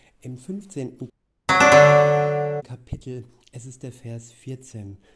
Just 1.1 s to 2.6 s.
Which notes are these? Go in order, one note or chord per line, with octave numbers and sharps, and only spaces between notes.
F#3
D4
D3